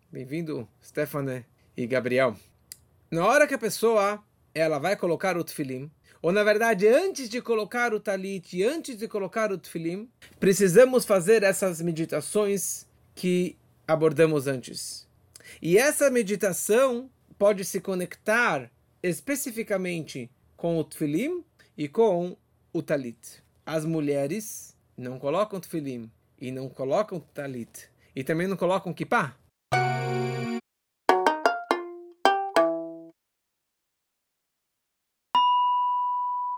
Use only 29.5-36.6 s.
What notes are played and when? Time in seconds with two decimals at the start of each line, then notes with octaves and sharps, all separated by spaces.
29.72 C3 A#3 F#4 G4 F#5 D7
31.09 F#3
31.26 D#4
31.46 F5
31.71 F4
32.25 G4
32.56 E3
35.35 B5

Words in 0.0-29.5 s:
Bem-vindo, Stefane e Gabriel. Na hora que a pessoa ela vai colocar o tefilim, ou na verdade, antes de colocar o talit, antes de colocar o tefilim, precisamos fazer essas meditações que abordamos antes. E essa meditação pode se conectar especificamente com o tefilim e com o talit. As mulheres não colocam tefilim e não colocam talit e também não colocam kippah.